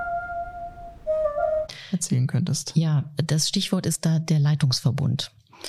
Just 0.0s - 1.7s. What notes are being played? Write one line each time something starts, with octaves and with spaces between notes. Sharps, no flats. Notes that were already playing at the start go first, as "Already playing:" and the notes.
Already playing: F5
D#5
D5
F5
D#5